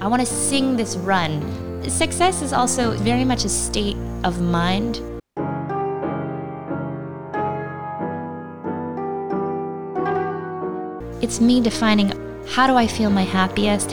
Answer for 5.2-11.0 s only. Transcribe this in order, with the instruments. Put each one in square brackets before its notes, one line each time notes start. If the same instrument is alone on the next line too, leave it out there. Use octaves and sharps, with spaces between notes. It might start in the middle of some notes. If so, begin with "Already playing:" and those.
[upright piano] F#2 C#3 E3 G#3 C#4 [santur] G#4
[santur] G4
[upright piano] F#2 C#3 E3 G#3 C#4
F#2 C#3 E3 G#3 C#4
[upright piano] F#2 C#3 E3 G#3 C#4 [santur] G#4
[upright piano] G2 E3 G3 B3
[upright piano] G2 E3 G3 B3 [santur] A4
[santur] G4
[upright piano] G2 E3 G3 B3 [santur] G4
[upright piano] G2 E3 G3 B3 [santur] F#4
[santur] G4
F#4
[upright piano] F#3 A#3 D#4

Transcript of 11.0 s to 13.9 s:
It's me defining how do I feel my happiest?